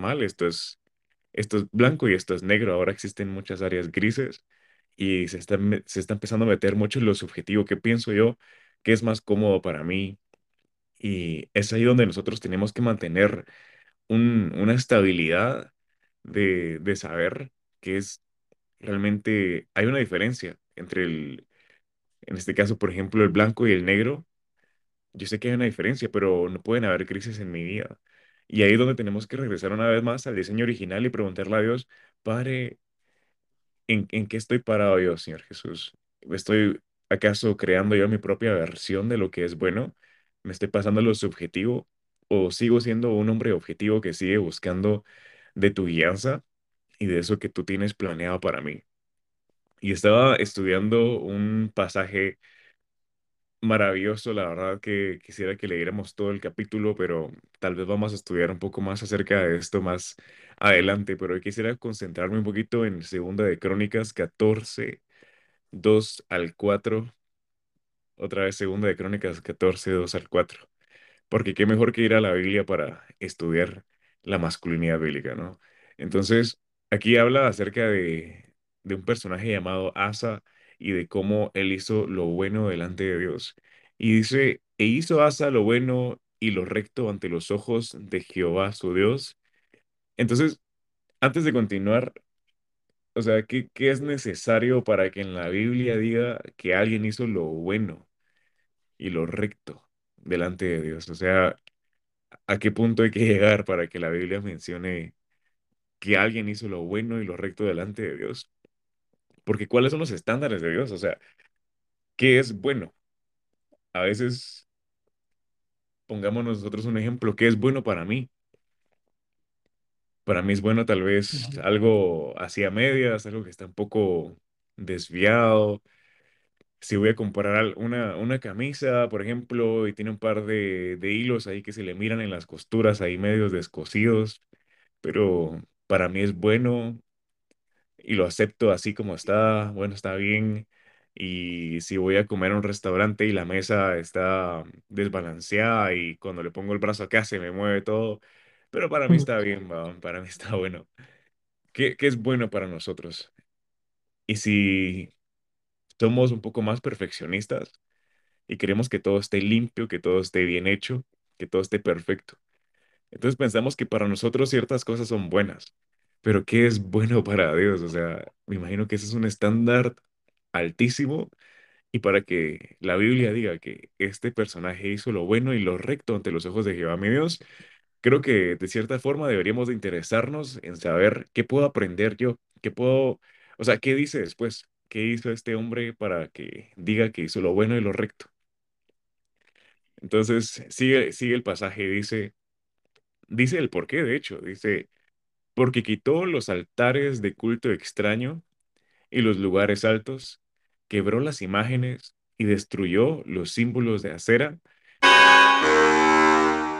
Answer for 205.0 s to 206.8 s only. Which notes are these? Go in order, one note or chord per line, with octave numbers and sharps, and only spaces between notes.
G#3 C#4 F#4 G4 B4 D#5
D#2